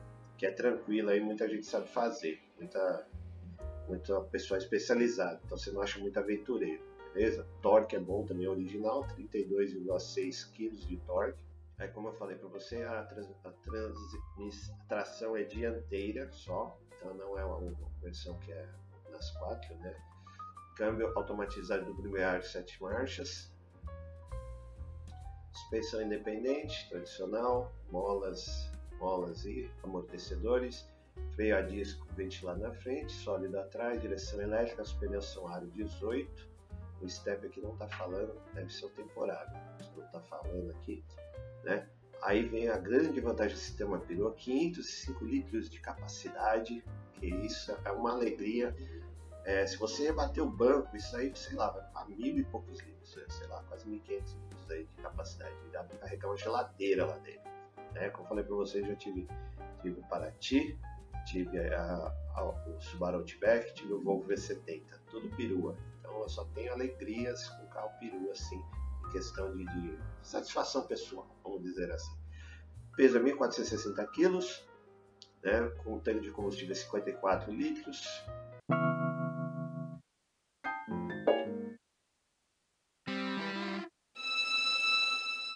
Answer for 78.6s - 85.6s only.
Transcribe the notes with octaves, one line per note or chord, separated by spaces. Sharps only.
C#3 E3 B3 E5 C#6 F6
G5 A5 D#6 G6 C7
F2 A2
G#1 A6
A#3 E4 G4 C#5 F5 G#5
G#2 A#3
G3 C4
G#3 E4 B4
E4 F4
E6